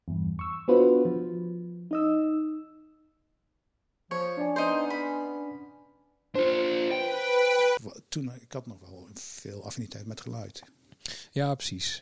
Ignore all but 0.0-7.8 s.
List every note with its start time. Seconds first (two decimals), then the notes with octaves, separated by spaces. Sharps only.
0.08 E2 G2
0.39 C#6 E6
0.68 B3 D4 F4 F#4 B4 C5
1.05 F3
1.91 D#4 D#5 E6
4.11 F3 C#5
4.37 D4 D5 G#5
4.56 B3 C#4 D#4 C5
4.90 B5
6.35 D4 F4 C5
6.91 B4 G5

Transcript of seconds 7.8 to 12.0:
toen ik had nog wel veel affiniteit met geluid. ja, precies.